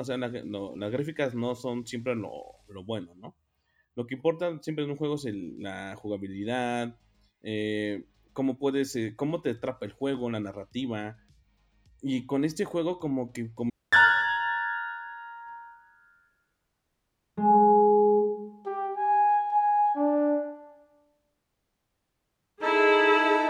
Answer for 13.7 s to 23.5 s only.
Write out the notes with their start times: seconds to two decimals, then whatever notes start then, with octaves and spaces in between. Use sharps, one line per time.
13.93 A#5 F6 F#6 G#6 A6
17.37 G#3
18.66 G4
18.97 G#5
19.51 G#5
19.95 D4
22.62 D#4 E4 G#4 A4